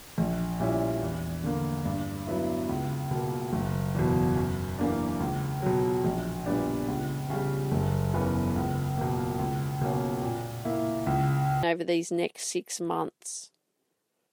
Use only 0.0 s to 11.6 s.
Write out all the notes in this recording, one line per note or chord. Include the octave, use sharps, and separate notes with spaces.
A#1
A#2 G3 C#4 E4
E2
D3 A#3
G2
F#3 B3 E4
C#2
B2 A#3
F#1
E2 B2
F#2
E3 A#3 D4
C#2
B2 F#3
A#1
A#2 G3 B3 D4
C#2
C#3 G3
F#1
E2 C#3 E3 B3
C#2
B2 A#3
C#2
B2 A#3 C#4
A#2
A#3 E4
C#2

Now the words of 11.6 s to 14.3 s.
over these next six months.